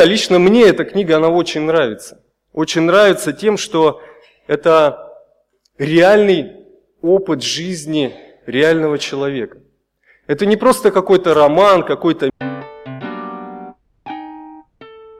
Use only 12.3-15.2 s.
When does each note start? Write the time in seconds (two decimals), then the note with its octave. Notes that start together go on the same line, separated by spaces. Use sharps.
12.41 C#3 C4 A4 B4 D5
12.61 A4
12.86 C3
13.01 F#3 G3 A#3 B3 D4 F#4
14.06 D#4 G5 G#5
14.81 A4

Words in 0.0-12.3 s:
лично мне эта книга, она очень нравится. Очень нравится тем, что это реальный опыт жизни реального человека. Это не просто какой-то роман, какой-то